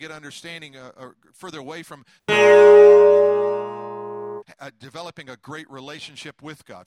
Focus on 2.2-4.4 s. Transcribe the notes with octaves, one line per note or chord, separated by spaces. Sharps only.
A#2 G#3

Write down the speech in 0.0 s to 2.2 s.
get understanding, uh, or further away from